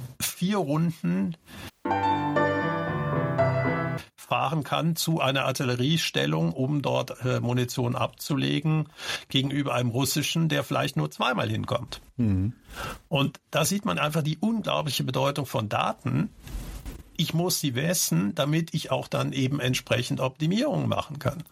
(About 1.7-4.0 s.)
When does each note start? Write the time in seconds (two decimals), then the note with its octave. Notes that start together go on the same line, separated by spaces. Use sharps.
1.85 G2
1.91 G5
2.03 A5
2.11 D3
2.36 G2 D5
2.62 E3
2.87 D2
3.13 C3 E3
3.38 C2 E5
3.65 C3 E3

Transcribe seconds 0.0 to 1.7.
vier Runden